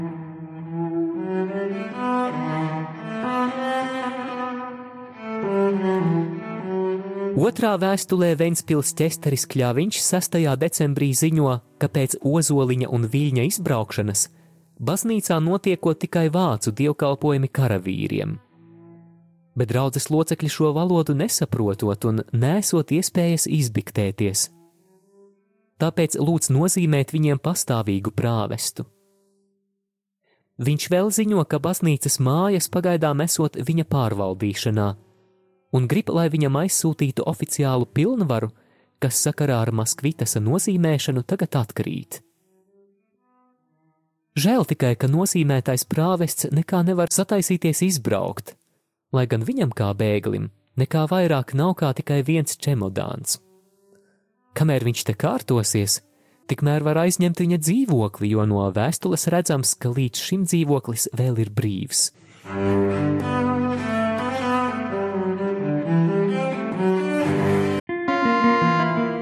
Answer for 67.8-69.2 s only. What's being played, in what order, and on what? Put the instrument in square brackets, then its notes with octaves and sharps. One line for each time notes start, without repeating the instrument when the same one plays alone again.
[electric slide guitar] F4
[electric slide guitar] C#4 [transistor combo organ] F4
[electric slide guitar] A#3
A#3
E3
E4
A#3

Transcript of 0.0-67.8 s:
Otrā vēstulē Ventspils ķesteris Kļāviņš 6. decembrī ziņo, ka pēc ozoliņa un viļņa izbraukšanas baznīcā notiekot tikai vācu dievkalpojumi karavīriem. Bet draudzes locekļi šo valodu nesaprotot un nesot iespējas izbiktēties– tāpēc lūdz nozīmēt viņiem pastāvīgu prāvestu. Viņš vēl ziņo, ka baznīcas mājas pagaidām esot viņa pārvaldīšanā, un grib, lai viņam aizsūtītu oficiālu pilnvaru, kas sakarā ar Maskvitas nozīmēšanu tagad atkrīt. Žēl tikai, ka nozīmētais prāvests nekā nevar sataisīties izbraukt, lai gan viņam kā bēglim nekā vairāk nav kā tikai viens čemodāns. Kamēr viņš te kārtosies, tikmēr var aizņemt viņa dzīvokli, jo no vēstules redzams, ka līdz šim dzīvoklis vēl ir brīvs.